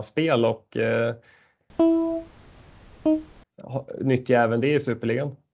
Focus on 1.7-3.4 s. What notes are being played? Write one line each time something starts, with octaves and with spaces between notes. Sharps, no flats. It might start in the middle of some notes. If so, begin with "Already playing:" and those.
E4
D#4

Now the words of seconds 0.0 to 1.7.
spel och eh,